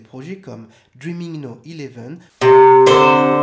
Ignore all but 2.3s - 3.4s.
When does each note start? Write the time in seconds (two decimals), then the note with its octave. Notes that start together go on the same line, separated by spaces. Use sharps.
2.41 C3
2.87 D3 C5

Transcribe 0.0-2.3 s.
projets comme Dreaming No Eleven